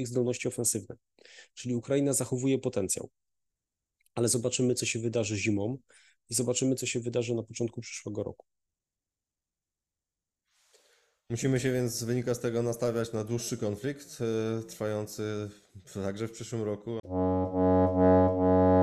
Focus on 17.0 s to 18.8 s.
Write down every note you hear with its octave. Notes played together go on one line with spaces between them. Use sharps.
F#2
F#2
F#2
F#2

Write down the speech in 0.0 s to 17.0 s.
ich zdolności ofensywne. Czyli Ukraina zachowuje potencjał ale zobaczymy, co się wydarzy zimą i zobaczymy, co się wydarzy na początku przyszłego roku. Musimy się więc, wynika z tego, nastawiać na dłuższy konflikt, e, trwający także w przyszłym roku,